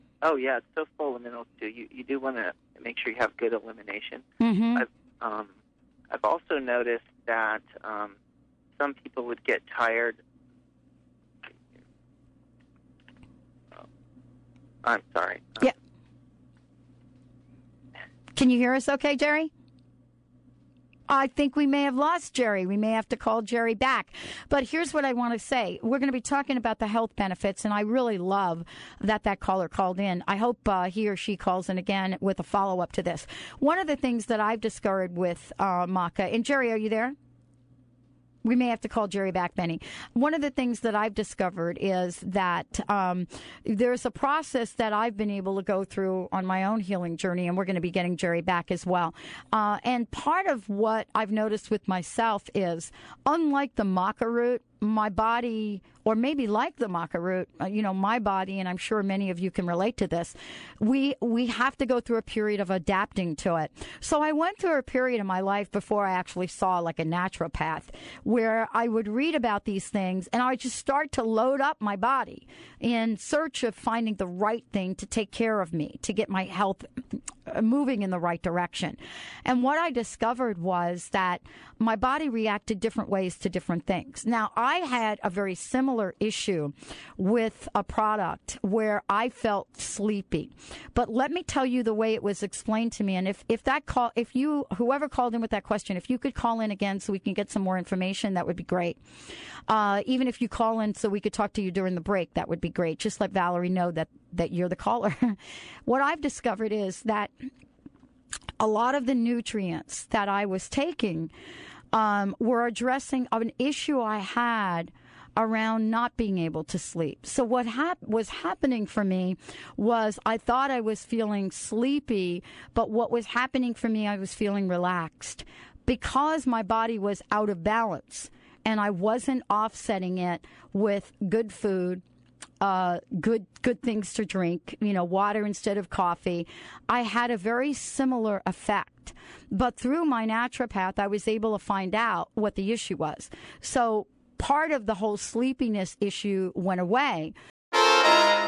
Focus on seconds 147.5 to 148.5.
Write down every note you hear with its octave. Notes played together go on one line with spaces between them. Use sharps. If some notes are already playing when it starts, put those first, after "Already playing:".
C#4 F4 A4 A#4 C5
G#3 E4 F4 D#5 A#5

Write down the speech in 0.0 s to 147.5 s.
Oh yeah, it's so full of minerals too. You you do want to make sure you have good elimination. Mm-hmm. I've um, I've also noticed that um, some people would get tired. I'm sorry. Yeah. Can you hear us okay, Jerry? I think we may have lost Jerry. We may have to call Jerry back. But here's what I want to say. We're going to be talking about the health benefits, and I really love that that caller called in. I hope uh, he or she calls in again with a follow up to this. One of the things that I've discovered with uh, Maca, and Jerry, are you there? We may have to call Jerry back, Benny. One of the things that I've discovered is that um, there's a process that I've been able to go through on my own healing journey, and we're going to be getting Jerry back as well. Uh, and part of what I've noticed with myself is, unlike the maca root, my body, or maybe like the maca root, uh, you know, my body, and I'm sure many of you can relate to this. We we have to go through a period of adapting to it. So I went through a period in my life before I actually saw like a naturopath, where I would read about these things and I would just start to load up my body in search of finding the right thing to take care of me, to get my health uh, moving in the right direction. And what I discovered was that my body reacted different ways to different things. Now I I had a very similar issue with a product where I felt sleepy. But let me tell you the way it was explained to me. And if, if that call, if you, whoever called in with that question, if you could call in again so we can get some more information, that would be great. Uh, even if you call in so we could talk to you during the break, that would be great. Just let Valerie know that, that you're the caller. what I've discovered is that a lot of the nutrients that I was taking um, were addressing an issue I had around not being able to sleep. So what hap- was happening for me was I thought I was feeling sleepy, but what was happening for me, I was feeling relaxed because my body was out of balance and I wasn't offsetting it with good food, uh, good good things to drink, you know, water instead of coffee. I had a very similar effect, but through my naturopath, I was able to find out what the issue was. So part of the whole sleepiness issue went away